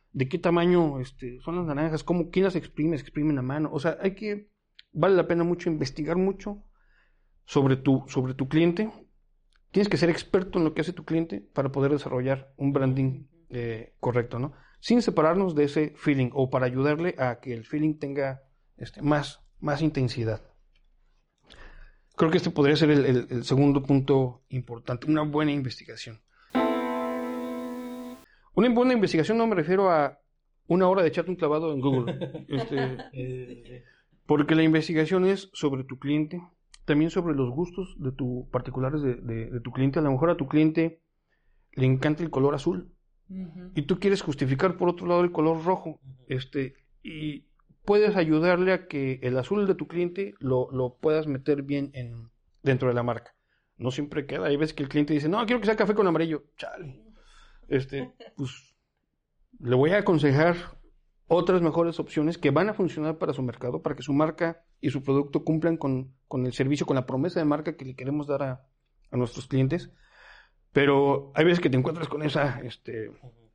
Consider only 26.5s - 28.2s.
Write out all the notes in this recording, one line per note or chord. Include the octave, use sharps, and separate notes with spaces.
B3 C4 E4 A4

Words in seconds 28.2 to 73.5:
Una buena investigación no me refiero a una hora de echarte un clavado en Google, este, porque la investigación es sobre tu cliente, también sobre los gustos de tu particulares de, tu cliente. A lo mejor a tu cliente le encanta el color azul y tú quieres justificar por otro lado el color rojo, este y puedes ayudarle a que el azul de tu cliente lo, lo puedas meter bien en, dentro de la marca no siempre queda. Hay veces que el cliente dice, no, quiero que sea café con amarillo. Chale. Este, pues, le voy a aconsejar otras mejores opciones que van a funcionar para su mercado, para que su marca y su producto cumplan con, con el servicio, con la promesa de marca que le queremos dar a, a, nuestros clientes. Pero hay veces que te encuentras con esa, este,